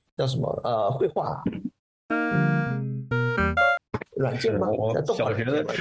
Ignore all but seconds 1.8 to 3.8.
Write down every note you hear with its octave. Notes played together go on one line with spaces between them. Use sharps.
A#3 D#4 F6
D3 F3 G3
C3 G#3
B2 A#4
E2 G3 A#3
C#5 D5 F5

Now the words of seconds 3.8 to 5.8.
软件吗？我小学的，